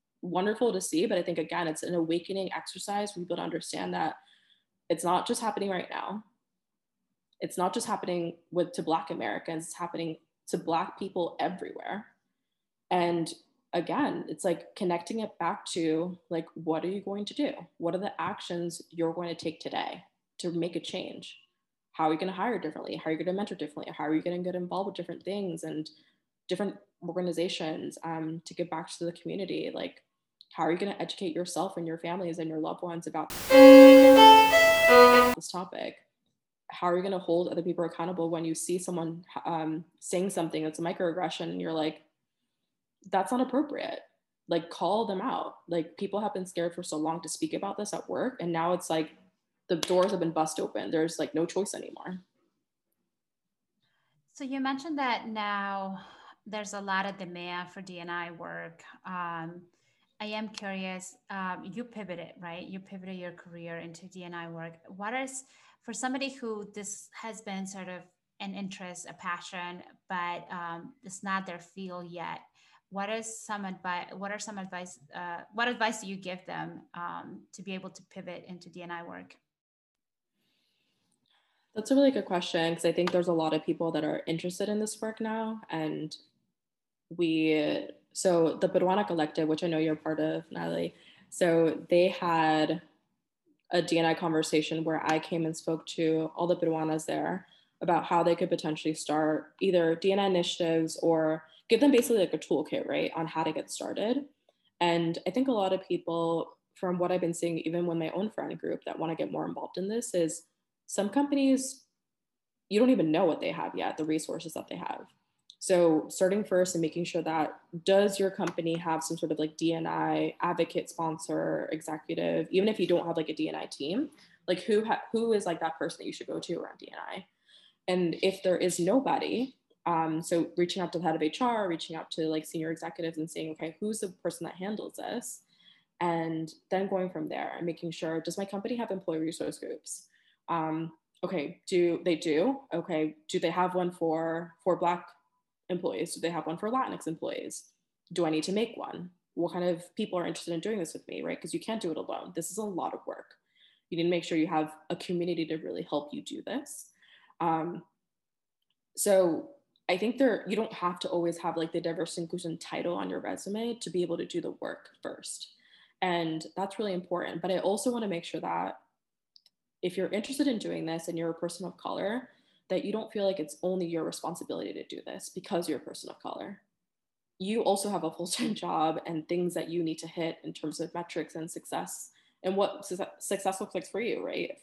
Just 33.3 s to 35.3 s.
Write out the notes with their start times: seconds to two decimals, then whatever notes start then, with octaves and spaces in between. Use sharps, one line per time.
33.49 C#4 C5
34.16 A4
34.51 E5
34.88 B3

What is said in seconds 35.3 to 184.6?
this topic how are you going to hold other people accountable when you see someone um, saying something that's a microaggression and you're like that's not appropriate like call them out like people have been scared for so long to speak about this at work and now it's like the doors have been bust open there's like no choice anymore so you mentioned that now there's a lot of demand for DNI work. Um, I am curious. Um, you pivoted, right? You pivoted your career into DNI work. What is for somebody who this has been sort of an interest, a passion, but um, it's not their field yet. What is some advice? What are some advice? Uh, what advice do you give them um, to be able to pivot into DNI work? That's a really good question because I think there's a lot of people that are interested in this work now. And we, so the Peruana Collective, which I know you're part of, Natalie, so they had a DNI conversation where I came and spoke to all the Peruanas there about how they could potentially start either DNI initiatives or give them basically like a toolkit, right, on how to get started. And I think a lot of people, from what I've been seeing, even with my own friend group that want to get more involved in this, is some companies, you don't even know what they have yet, the resources that they have. So starting first and making sure that does your company have some sort of like DNI advocate, sponsor, executive, even if you don't have like a DNI team, like who ha- who is like that person that you should go to around DNI? And if there is nobody, um, so reaching out to the head of HR, reaching out to like senior executives and saying, okay, who's the person that handles this? And then going from there and making sure, does my company have employee resource groups? um, okay, do they do? Okay, do they have one for for Black employees? Do they have one for Latinx employees? Do I need to make one? What kind of people are interested in doing this with me, right? Because you can't do it alone. This is a lot of work. you need to make sure you have a community to really help you do this um, so i think there you don't have to always have like the diversity inclusion title on your resume to be able to do the work first and that's really important but i also want to make sure that if you're interested in doing this and you're a person of color that you don't feel like it's only your responsibility to do this because you're a person of color you also have a full-time job and things that you need to hit in terms of metrics and success and what success looks like for you, right?